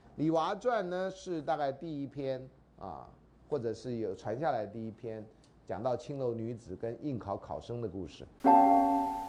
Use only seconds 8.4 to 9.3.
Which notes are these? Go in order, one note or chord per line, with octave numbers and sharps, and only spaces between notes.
C#4 G4 F5 A5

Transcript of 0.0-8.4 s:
李娃传呢是大概第一篇啊，或者是有传下来第一篇，讲到青楼女子跟应考考生的故事。